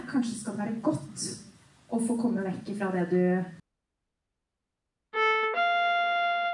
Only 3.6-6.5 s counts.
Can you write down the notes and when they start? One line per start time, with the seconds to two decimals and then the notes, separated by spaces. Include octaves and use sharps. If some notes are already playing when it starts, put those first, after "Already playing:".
5.15 A4
5.55 F5